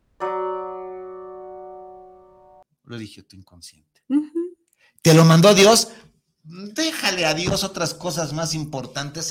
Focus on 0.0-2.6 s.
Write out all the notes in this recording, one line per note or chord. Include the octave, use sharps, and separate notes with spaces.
F#3 D5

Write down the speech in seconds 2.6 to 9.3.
lo eligió tu inconsciente. ¿Te lo mandó Dios? Déjale a Dios otras cosas más importantes.